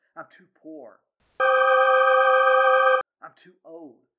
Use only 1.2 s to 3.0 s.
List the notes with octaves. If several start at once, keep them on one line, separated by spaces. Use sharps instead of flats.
C5 G5 D6 D#6 G6